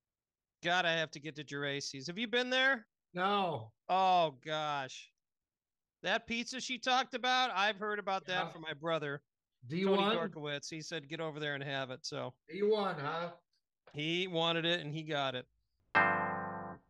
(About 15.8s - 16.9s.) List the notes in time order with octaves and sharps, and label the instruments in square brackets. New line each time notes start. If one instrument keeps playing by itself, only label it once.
[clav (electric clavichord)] G2 D3 F3 C4 C5